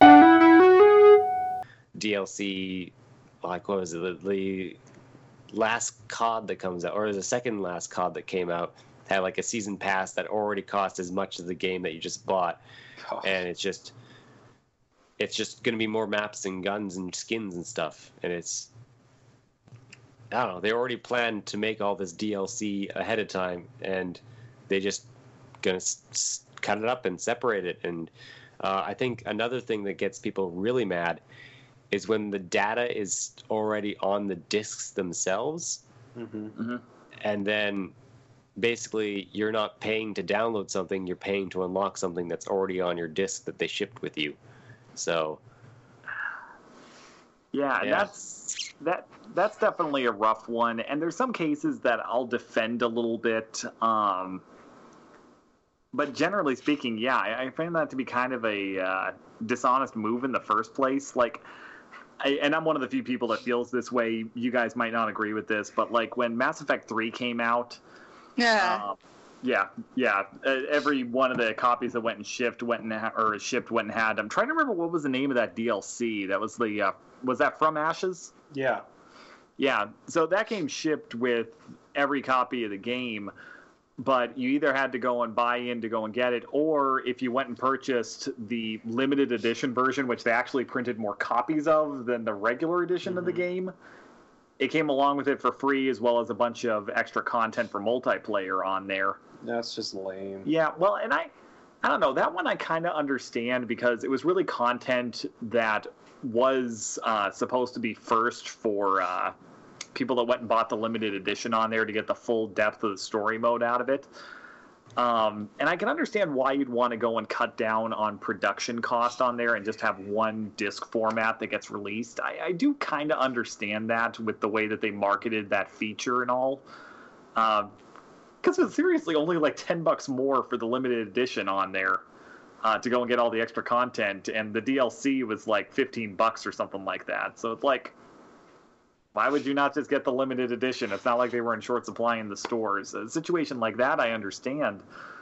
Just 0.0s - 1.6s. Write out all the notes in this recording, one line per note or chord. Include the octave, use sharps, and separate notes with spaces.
D4 F#5
E4
E4
F#4
G#4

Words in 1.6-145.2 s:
DLC. Like what was it? The, the last COD that comes out, or the second last COD that came out, had like a season pass that already cost as much as the game that you just bought, and it's just it's just going to be more maps and guns and skins and stuff, and it's I don't know. They already planned to make all this DLC ahead of time, and they just gonna s- s- cut it up and separate it. And uh, I think another thing that gets people really mad is when the data is already on the discs themselves, Mm-hmm. and then basically you're not paying to download something; you're paying to unlock something that's already on your disc that they shipped with you. So Yeah, Yeah. that's that that's definitely a rough one. And there's some cases that I'll defend a little bit. Um, but generally speaking, yeah, I, I find that to be kind of a uh, dishonest move in the first place. Like, I, and I'm one of the few people that feels this way. You guys might not agree with this, but like when Mass Effect 3 came out, Yeah. uh, yeah, yeah. Uh, every one of the copies that went and shipped went and ha- or shipped went and had. I'm trying to remember what was the name of that DLC. That was the uh, was that From Ashes? Yeah. Yeah. So that game shipped with every copy of the game, but you either had to go and buy in to go and get it, or if you went and purchased the limited edition version, which they actually printed more copies of than the regular edition of the game, it came along with it for free as well as a bunch of extra content for multiplayer on there. That's just lame. Yeah, well, and I, I don't know that one. I kind of understand because it was really content that was uh, supposed to be first for uh, people that went and bought the limited edition on there to get the full depth of the story mode out of it. Um, and I can understand why you'd want to go and cut down on production cost on there and just have one disc format that gets released. I, I do kind of understand that with the way that they marketed that feature and all. Because it's seriously only like 10 bucks more for the limited edition on there uh, to go and get all the extra content. And the DLC was like 15 bucks or something like that. So it's like, why would you not just get the limited edition? It's not like they were in short supply in the stores. A situation like that, I understand.